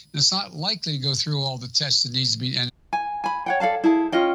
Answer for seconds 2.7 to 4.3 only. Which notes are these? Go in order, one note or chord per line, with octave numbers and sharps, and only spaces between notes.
G#5
G#5 B5
C#5 F#5 G5
A4 D5 F5 A5
E4 G#4 A5
C#4 F4 D#5 G5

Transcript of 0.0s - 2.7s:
And it's not likely to go through all the tests that needs to be and